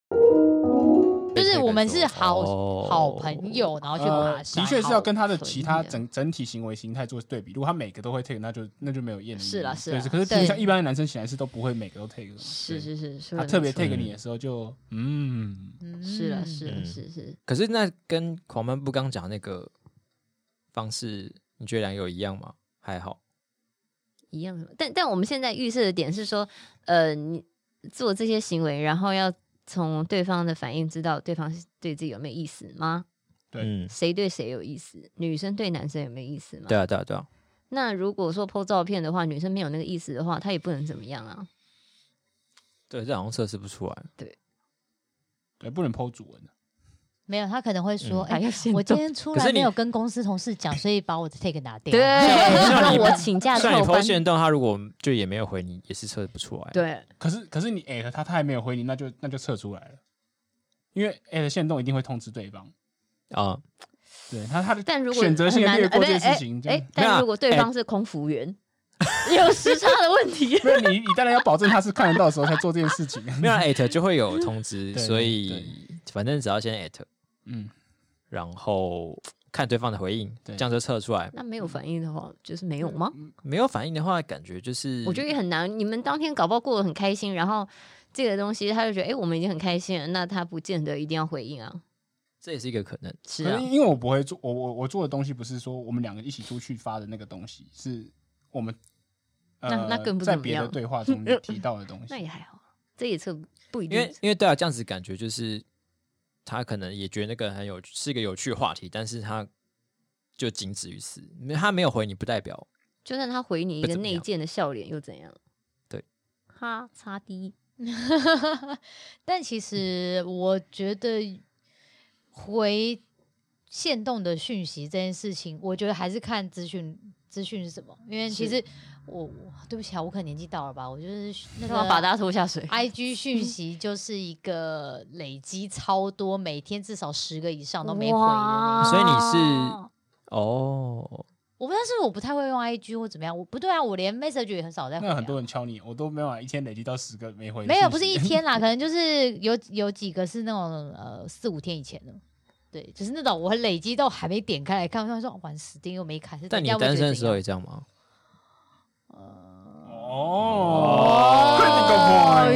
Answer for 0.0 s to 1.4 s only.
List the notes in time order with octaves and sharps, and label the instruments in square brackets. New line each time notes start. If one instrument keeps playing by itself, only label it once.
[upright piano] A#4
B4
D#4
B3
C#4
D#4
F4
F#4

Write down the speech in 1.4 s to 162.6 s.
就是我们是好好朋友，然后去爬山。的确是要跟他的其他整整体行为形态做对比。如果他每个都会 take，那就那就没有意义。是了，是啦。可是像一般的男生显然是都不会每个都 take。是是是，他特别 take 你的时候就嗯，是了，是了是是。可是那跟狂奔不刚讲那个。方式你觉得两个有一样吗？还好，一样。但但我们现在预设的点是说，呃，你做这些行为，然后要从对方的反应知道对方是对自己有没有意思吗？对，谁对谁有意思？女生对男生有没有意思吗？对啊，对啊，对啊。那如果说 po 照片的话，女生没有那个意思的话，她也不能怎么样啊。对，这好像测试不出来。对，对，不能 po 主文的。没有，他可能会说：“哎、嗯欸，我今天出来没有跟公司同事讲， 所以把我的 take 拿掉。”对，让我请假。算你 po 限动，他如果就也没有回你，也是测不出来。对，可是可是你 at，他他还没有回你，那就那就测出来了。因为 at 限动一定会通知对方 啊。对他，他的但如果选择性的略过这件事情，哎，但如果对方是空服员，有时差的问题，那你你当然要保证他是看得到的时候才做这件事情。没有 at 就会有通知，所以 反正只要先 at，嗯，然后看对方的回应，这样就测出来。那没有反应的话，就是没有吗？没有反应的话，感觉就是我觉得也很难。你们当天搞不好过得很开心，然后这个东西他就觉得，哎，我们已经很开心了，那他不见得一定要回应啊。这也是一个可能，是啊，因为我不会做，我我我做的东西不是说我们两个一起出去发的那个东西，是我们那那更不在别的对话中 提到的东西，那也还好，这也测不一定，因为因为对啊，这样子感觉就是他可能也觉得那个很有是一个有趣的话题，但是他就仅止于此，他没有回你，不代表就算他回你一个内建的笑脸又怎样？对，哈擦低，但其实我觉得。回限动的讯息这件事情，我觉得还是看资讯，资讯是什么？因为其实我我对不起啊，我可能年纪到了吧，我就是那个把大家拖下水。IG 讯息就是一个累积超多，每天至少十个以上都没回的。所以你是哦。我不知道是不是我不太会用 IG 或怎么样，我不对啊，我连 message 也很少在回。那很多人敲你，我都没办法一天累积到十个没回。没有，不是一天啦， 可能就是有有几个是那种呃四五天以前的，对，就是那种我累积到还没点开来看，我说玩死定又没开。但你单身的时候也这样吗？哦，